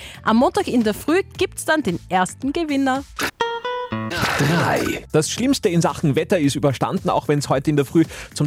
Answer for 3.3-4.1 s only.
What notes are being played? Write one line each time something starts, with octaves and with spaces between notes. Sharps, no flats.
A#4
B4
A2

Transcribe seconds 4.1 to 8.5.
3. Das Schlimmste in Sachen Wetter ist überstanden, auch wenn es heute in der Früh zum